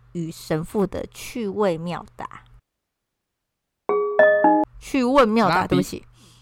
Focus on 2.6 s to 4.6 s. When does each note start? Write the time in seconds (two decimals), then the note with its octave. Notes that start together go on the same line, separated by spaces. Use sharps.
3.89 G#4
4.19 D#5 D#6
4.44 D#4